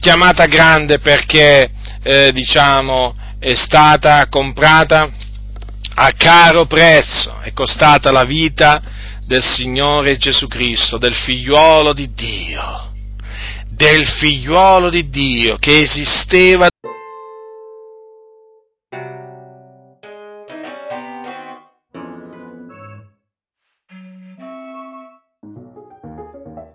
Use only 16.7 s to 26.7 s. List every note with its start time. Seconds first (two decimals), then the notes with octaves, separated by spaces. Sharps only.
16.84 A4 C5
18.92 C3 F#3 G3 F#4
20.03 G#3
20.48 E3 D#4 E4
20.63 F#3 G3 B3 C#4
20.90 C3 B3 G4
21.24 D#3 B3 C4 F#4
21.94 F2 E3 G#3 B3 C#4 D5
22.33 B4
22.70 G#2 C#5 E6
23.90 F#3
24.39 C4 E5 C#6
25.43 G#2
25.56 B1
25.76 G#4
25.90 G5
26.04 D#2
26.18 G#4
26.34 C#4
26.45 D#2
26.57 E5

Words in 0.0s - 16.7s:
chiamata grande perché, eh, diciamo, è stata comprata a caro prezzo, è costata la vita del Signore Gesù Cristo, del figliuolo di Dio, del figliuolo di Dio che esisteva